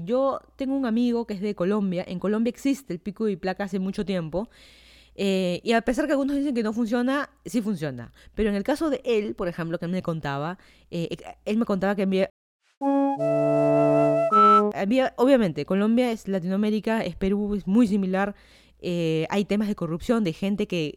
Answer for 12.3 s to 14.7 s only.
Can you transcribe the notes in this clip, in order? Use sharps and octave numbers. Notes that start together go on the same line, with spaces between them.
C#4 G#5
D3 E5
G#3 E6